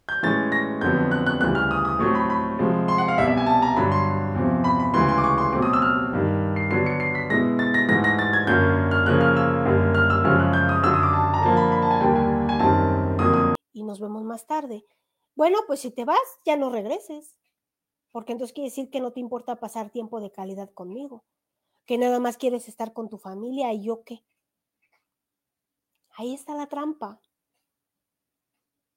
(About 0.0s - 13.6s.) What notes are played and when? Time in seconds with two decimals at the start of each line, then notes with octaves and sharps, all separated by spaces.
0.09 G6
0.23 A2 E3 G#3 C#4 A6
0.52 A#6
0.81 F2 D3 F#3 B3 G6
1.11 F#6
1.26 F#6
1.41 D2 C#3 E3 G3 F#6
1.55 F6
1.71 D#6
1.85 D#6
1.99 A2 F#3 A3 C4 C#6
2.15 B5
2.30 B5
2.59 C3 F3 G#3
2.88 C6
2.98 F#5
3.08 F5
3.17 C2 B2 G3 E5
3.27 E5
3.37 G#5
3.46 A5
3.62 A#5
3.76 G2 D3 F#3 B5
3.92 C6
4.35 E2 C3 F3
4.64 B5
4.80 B5
4.94 D2 C#3 E3 G#3 C6
5.08 C6
5.18 D6
5.24 C#6
5.38 C6
5.53 B2 F#3 A3 C4 D6
5.62 D#6
5.73 E6
5.82 F6
6.13 G2 D#3 G3
6.56 C7
6.71 D3 F#3 B3 D4 C7
6.86 C#7
7.00 C7
7.15 B6
7.30 B2 G#3 B3 E4 A#6
7.59 A6
7.74 A#6
7.89 G#2 E3 A3 A#6
8.04 A#6
8.19 A6
8.33 G#6
8.47 F#2 D3 F#3 A#3 C#4 G6
8.91 F6
9.06 C#3 F3 A#3 C#4 F#6
9.21 F6
9.36 E6
9.65 F#2 D3 G3 A#3
9.95 F6
10.10 E6
10.24 F#2 C#3 F3 G#3 C#4 F6
10.39 F#6
10.53 G6
10.69 D#6
10.83 F#2 D3 F#3 E6
10.94 D#6
11.03 D6
11.13 A5
11.34 A#5
11.42 D3 F3 A#3 A5
11.57 B5
11.72 B5
11.82 A5
11.91 G#5
12.01 D#2 D3 G3 A#3 D4 G5
12.15 G#5
12.49 G#5
12.59 F#2 D#3 G3 C4 A5
13.19 F2 D3 F#3 A#3 D#6
13.34 D#6